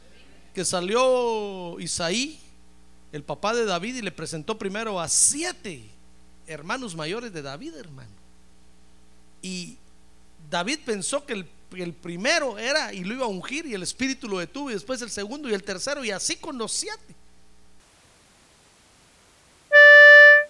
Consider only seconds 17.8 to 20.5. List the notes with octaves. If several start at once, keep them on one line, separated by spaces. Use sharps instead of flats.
D5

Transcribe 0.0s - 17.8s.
Que salió Isaí, el papá de David, y le presentó primero a siete hermanos mayores de David, hermano. Y David pensó que el, el, primero era y lo iba a ungir y el espíritu lo detuvo y después el segundo y el tercero y así con los siete.